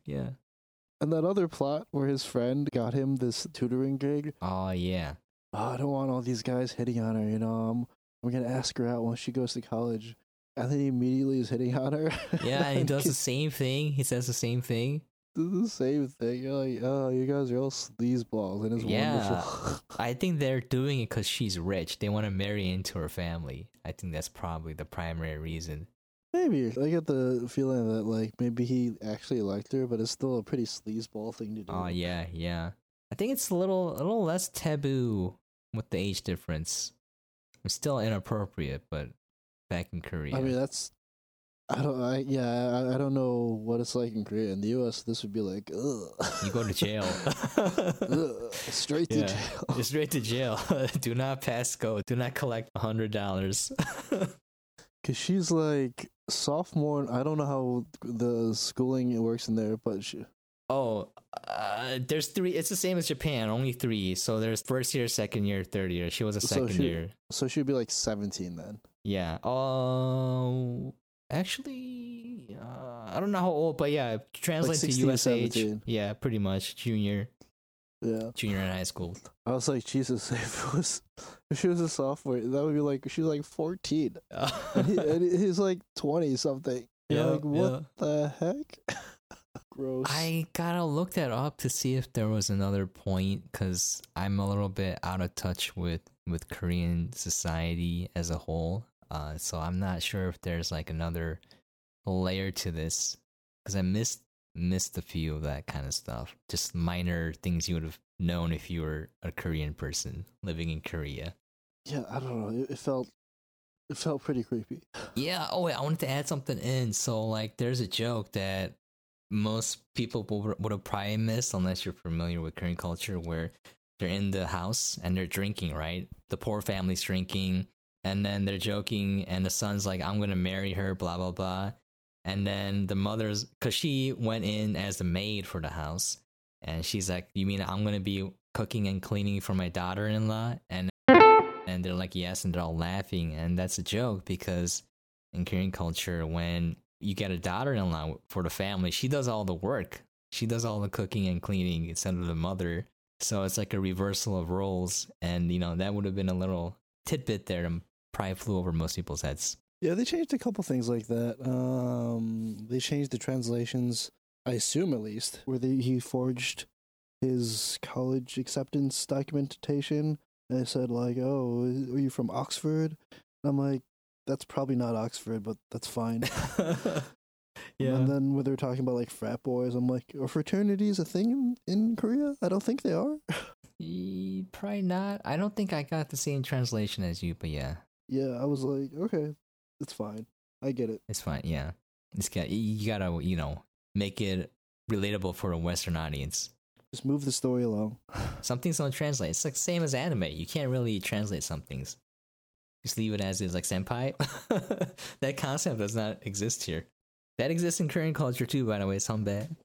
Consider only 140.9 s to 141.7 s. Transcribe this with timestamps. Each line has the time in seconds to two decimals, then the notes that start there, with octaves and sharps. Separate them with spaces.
141.08 C4
141.14 F4
141.20 A4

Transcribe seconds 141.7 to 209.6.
then they're like, "Yes," and they're all laughing, and that's a joke because in Korean culture when you get a daughter-in-law for the family, she does all the work. She does all the cooking and cleaning instead of the mother. So it's like a reversal of roles, and you know that would have been a little tidbit there and probably flew over most people's heads. Yeah, they changed a couple things like that. Um, they changed the translations, I assume at least, where they, he forged his college acceptance documentation. And said like, "Oh, are you from Oxford?" And I'm like, "That's probably not Oxford, but that's fine." Yeah. And then when they're talking about like frat boys, I'm like, "Are fraternities a thing in, in Korea?" I don't think they are. Probably not. I don't think I got the same translation as you, but yeah, yeah, I was like, "Okay, it's fine. I get it." it's fine. Yeah, it's got you gotta you know make it relatable for a Western audience. Just move the story along. Some things don't translate. It's like same as anime. You can't really translate some things. Just leave it as is, like senpai. that concept does not exist here. That exists in Korean culture too, by the way. Sanbae.